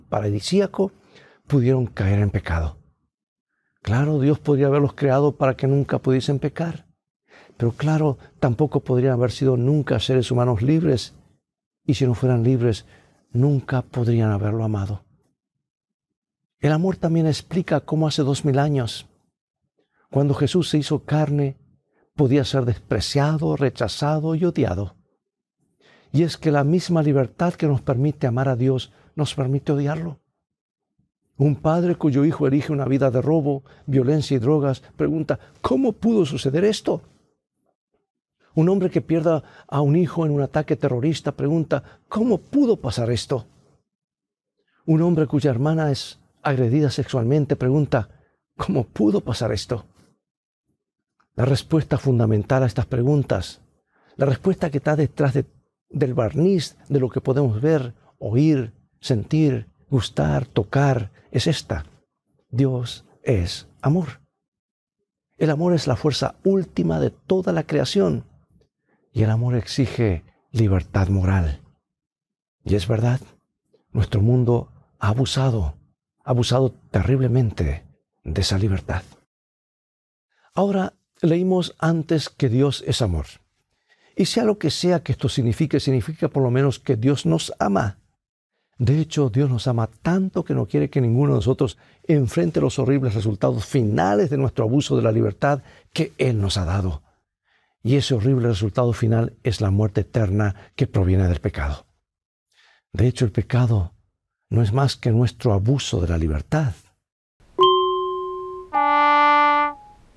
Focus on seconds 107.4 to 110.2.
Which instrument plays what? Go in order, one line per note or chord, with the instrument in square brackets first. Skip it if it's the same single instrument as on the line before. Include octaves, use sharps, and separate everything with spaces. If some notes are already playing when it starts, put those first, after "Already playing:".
[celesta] F#4 C6 G7
[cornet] D4 [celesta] G#5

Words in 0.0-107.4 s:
paradisíaco, pudieron caer en pecado. Claro, Dios podría haberlos creado para que nunca pudiesen pecar, pero claro, tampoco podrían haber sido nunca seres humanos libres, y si no fueran libres, nunca podrían haberlo amado. El amor también explica cómo hace dos mil años, cuando Jesús se hizo carne, podía ser despreciado, rechazado y odiado. Y es que la misma libertad que nos permite amar a Dios nos permite odiarlo. Un padre cuyo hijo elige una vida de robo, violencia y drogas pregunta, ¿cómo pudo suceder esto? Un hombre que pierda a un hijo en un ataque terrorista pregunta, ¿cómo pudo pasar esto? Un hombre cuya hermana es agredida sexualmente pregunta, ¿cómo pudo pasar esto? La respuesta fundamental a estas preguntas, la respuesta que está detrás del barniz de lo que podemos ver, oír, sentir, gustar, tocar, es esta. Dios es amor. El amor es la fuerza última de toda la creación y el amor exige libertad moral. Y es verdad, nuestro mundo ha abusado, ha abusado terriblemente de esa libertad. Ahora leímos antes que Dios es amor. Y sea lo que sea que esto signifique, significa por lo menos que Dios nos ama. De hecho, Dios nos ama tanto que no quiere que ninguno de nosotros enfrente los horribles resultados finales de nuestro abuso de la libertad que Él nos ha dado. Y ese horrible resultado final es la muerte eterna que proviene del pecado. De hecho, el pecado no es más que nuestro abuso de la libertad.